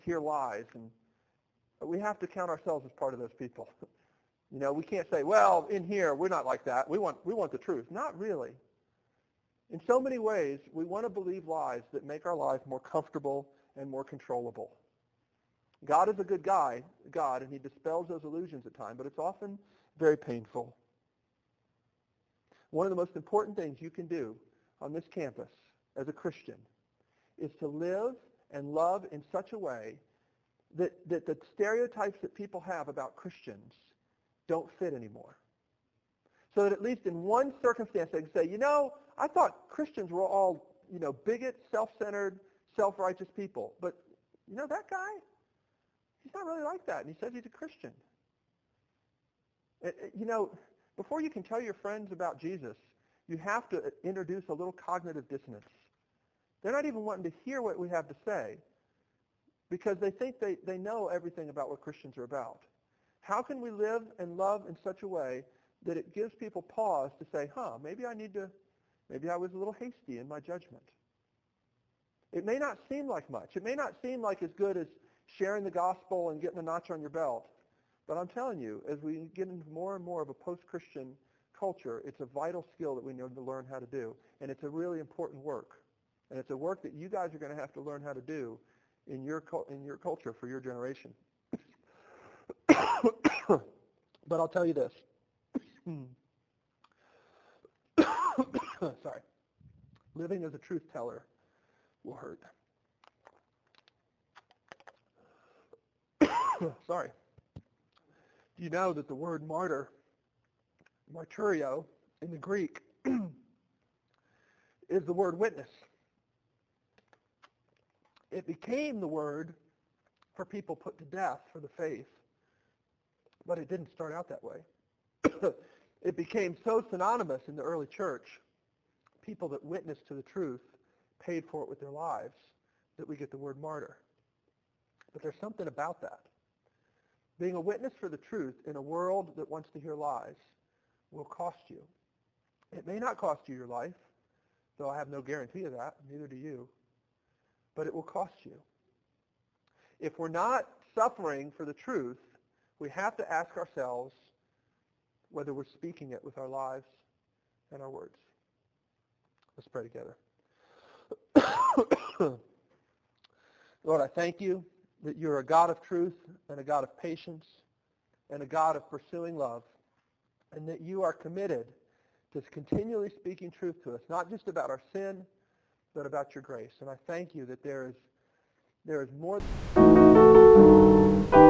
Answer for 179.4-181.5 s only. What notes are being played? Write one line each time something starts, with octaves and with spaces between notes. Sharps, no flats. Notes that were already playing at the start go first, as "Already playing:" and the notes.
A2 E3 D#4 F#4
D#4 F#4
F#4 A4
F#4 A4
G2 D#3
D#3 G4 B4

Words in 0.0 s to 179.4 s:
hear lies, and we have to count ourselves as part of those people. You know, we can't say, well, in here we're not like that. We want we want the truth. Not really. In so many ways, we want to believe lies that make our lives more comfortable and more controllable. God is a good guy, God, and he dispels those illusions at times, but it's often very painful. One of the most important things you can do on this campus as a Christian is to live and love in such a way that, that the stereotypes that people have about Christians don't fit anymore. So that at least in one circumstance they can say, you know, I thought Christians were all, you know, bigots, self-centered, self-righteous people. But, you know, that guy, he's not really like that. And he says he's a Christian. It, it, you know, before you can tell your friends about Jesus, you have to uh, introduce a little cognitive dissonance. They're not even wanting to hear what we have to say because they think they, they know everything about what Christians are about. How can we live and love in such a way that it gives people pause to say, huh, maybe I need to, maybe I was a little hasty in my judgment. It may not seem like much. It may not seem like as good as sharing the gospel and getting a notch on your belt. But I'm telling you, as we get into more and more of a post-Christian culture, it's a vital skill that we need to learn how to do. And it's a really important work. And it's a work that you guys are going to have to learn how to do in your, in your culture for your generation. but I'll tell you this. Sorry. Living as a truth teller will hurt. Sorry. Do you know that the word martyr, martyrio, in the Greek, is the word witness? It became the word for people put to death for the faith, but it didn't start out that way. it became so synonymous in the early church, people that witnessed to the truth paid for it with their lives, that we get the word martyr. But there's something about that. Being a witness for the truth in a world that wants to hear lies will cost you. It may not cost you your life, though I have no guarantee of that, neither do you, but it will cost you. If we're not suffering for the truth, we have to ask ourselves whether we're speaking it with our lives and our words. Let's pray together. Lord, I thank you that you're a God of truth and a God of patience and a God of pursuing love, and that you are committed to continually speaking truth to us, not just about our sin, but about your grace. And I thank you that there is, there is more